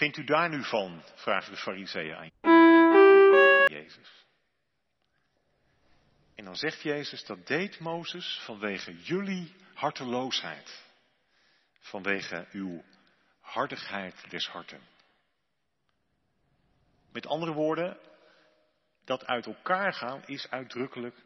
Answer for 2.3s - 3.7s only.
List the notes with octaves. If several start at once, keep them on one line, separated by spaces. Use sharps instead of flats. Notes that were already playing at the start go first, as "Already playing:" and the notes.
E4
G4
C#5